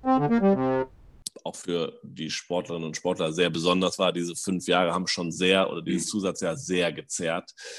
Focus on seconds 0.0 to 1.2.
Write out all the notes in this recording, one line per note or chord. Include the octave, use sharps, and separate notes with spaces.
C4
D3
A#3
G3
C3